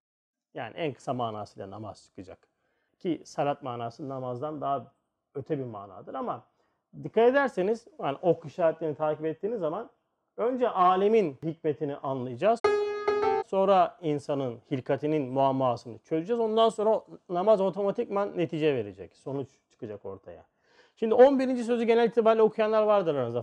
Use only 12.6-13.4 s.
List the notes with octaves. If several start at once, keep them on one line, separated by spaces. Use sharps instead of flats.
G#4
G#4
G4 A4